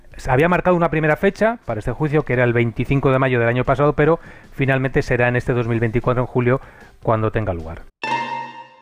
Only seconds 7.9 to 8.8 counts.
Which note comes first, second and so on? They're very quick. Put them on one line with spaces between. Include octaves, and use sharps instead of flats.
A5 C5 A#5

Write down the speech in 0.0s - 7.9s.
Se había marcado una primera fecha para este juicio, que era el 25 de mayo del año pasado, pero finalmente será en este 2024, en julio, cuando tenga lugar.